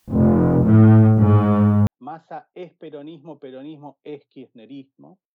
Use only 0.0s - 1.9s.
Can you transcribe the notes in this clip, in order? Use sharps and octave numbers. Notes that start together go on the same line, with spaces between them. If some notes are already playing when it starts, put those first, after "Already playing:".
F1
A2
G#2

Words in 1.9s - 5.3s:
Masa es peronismo, peronismo es kirchnerismo.